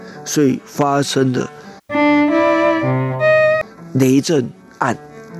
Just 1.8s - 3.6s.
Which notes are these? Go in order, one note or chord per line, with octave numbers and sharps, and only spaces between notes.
D4
E4 D5
C3
D#5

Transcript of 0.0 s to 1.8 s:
所以发生了